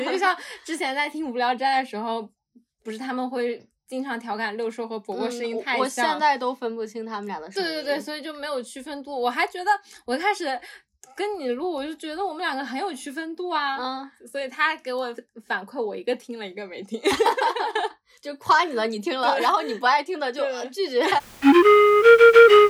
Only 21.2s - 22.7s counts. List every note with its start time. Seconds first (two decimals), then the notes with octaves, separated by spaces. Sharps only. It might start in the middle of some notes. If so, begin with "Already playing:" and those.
21.43 C#4
21.53 F4
21.63 G#4
22.03 A#4
22.18 A#4
22.33 A#4
22.49 G#4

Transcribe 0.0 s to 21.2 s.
就像之前在听无聊斋的时候，不是他们会经常调侃六兽和伯伯声音太嗯我我，现在都分不清他们俩的声音。对对对，所以就没有区分度。我还觉得我一开始跟你录，我就觉得我们两个很有区分度啊。嗯，所以他给我反馈，我一个听了，一个没听。就夸你了你听了，然后你不爱听的就拒绝。